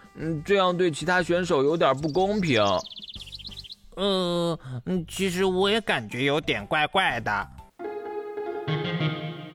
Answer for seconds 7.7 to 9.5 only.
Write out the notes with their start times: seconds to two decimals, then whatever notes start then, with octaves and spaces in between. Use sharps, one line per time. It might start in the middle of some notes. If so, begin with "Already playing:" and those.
7.79 F4
7.84 G#4
8.05 G#4
8.37 G#4
8.46 F4
8.55 G#4
8.68 D#3 G#4
8.85 F3
9.00 D#3 F4